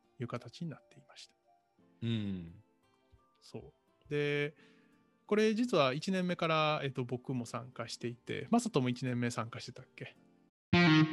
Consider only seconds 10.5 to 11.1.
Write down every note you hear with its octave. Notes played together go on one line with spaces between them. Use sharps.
F3
D#3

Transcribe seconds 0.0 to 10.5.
いう形になっていました。うん。そう。で、これ実は1年目から、えっと、僕も参加していて、マサトも1年目参加してたっけ